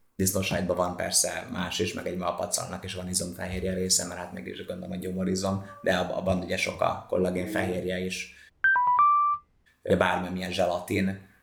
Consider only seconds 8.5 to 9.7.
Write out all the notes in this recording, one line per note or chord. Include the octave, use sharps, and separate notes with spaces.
G6
B5
B5
D6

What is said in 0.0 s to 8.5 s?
disznósajtban van persze más is, meg egy a pacalnak is van izomfehérje része, mert hát mégis gondolom, hogy gyomorizom, de abban ugye sok a kollagén fehérje is,